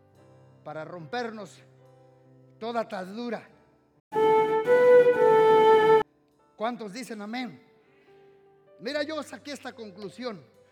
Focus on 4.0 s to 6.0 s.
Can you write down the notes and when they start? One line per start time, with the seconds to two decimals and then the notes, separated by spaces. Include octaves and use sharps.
4.15 A4
4.67 B4
5.18 A4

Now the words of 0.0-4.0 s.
para rompernos toda atadura.